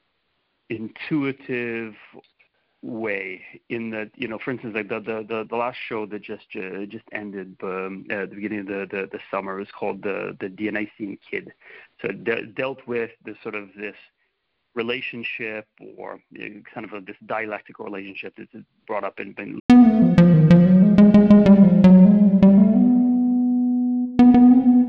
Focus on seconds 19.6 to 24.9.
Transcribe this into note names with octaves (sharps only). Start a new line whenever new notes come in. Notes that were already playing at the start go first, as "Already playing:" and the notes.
B3
A#3
A3
F3
F3
D#3
F3
F#3
G#3
G#3
G#3
G#3
G3
F3
F#3
G#3
G3
G3
A3
B3
B3
B3
C4
B3